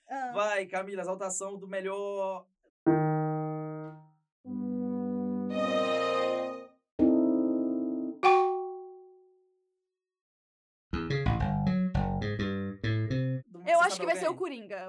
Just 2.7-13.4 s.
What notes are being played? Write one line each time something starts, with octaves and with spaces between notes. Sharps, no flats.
D#3
G2 B3
F2 A#2 C4 D#5
C4 D#4 E4 A4 D5
F#4 F#5 G5 C#6
E2
C#3
A1
G1
F#3
F#1
G#2
G2
A2
C3